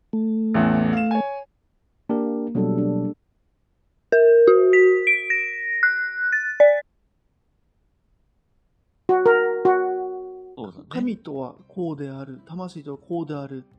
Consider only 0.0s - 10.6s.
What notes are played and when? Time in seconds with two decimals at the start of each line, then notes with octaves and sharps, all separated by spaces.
0.13 A3
0.54 A1 E2
0.93 F5 E7
1.11 C#5 G#5
2.09 A#3 D4 G4 A#4
2.55 B2 F#3 G3 D4 A4
2.78 D4
4.12 A#4
4.48 F#4
4.73 B6
5.07 D7
5.30 A#6
5.83 F#6
6.32 A6
6.60 D5
9.09 F#4
9.26 A#4
9.65 F#4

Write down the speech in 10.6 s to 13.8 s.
神とはこうである、魂とはこうである。